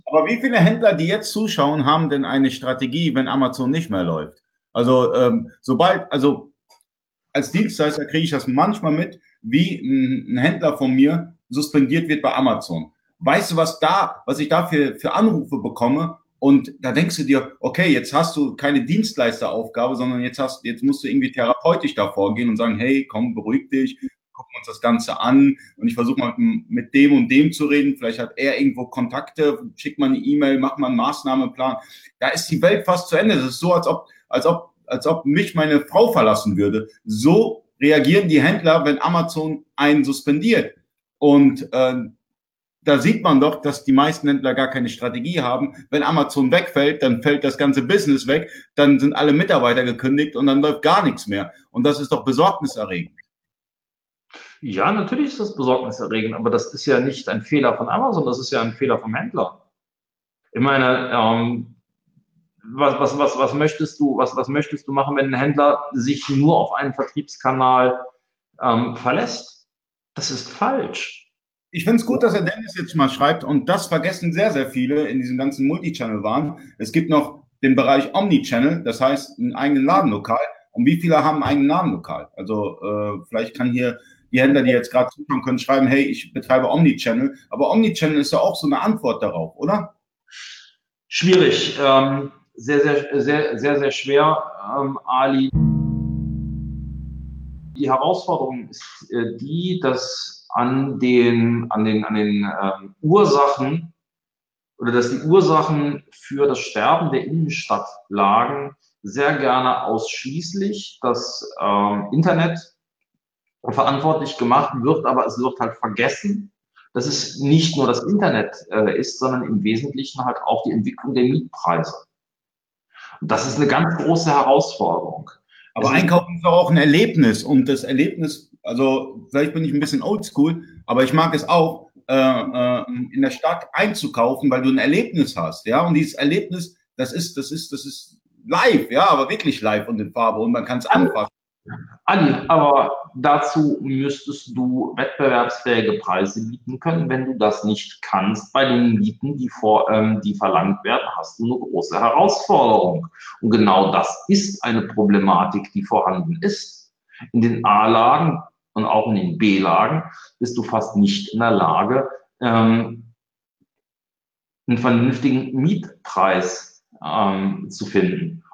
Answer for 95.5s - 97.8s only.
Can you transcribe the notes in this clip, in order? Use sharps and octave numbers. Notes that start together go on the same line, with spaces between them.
C2 D#3 A3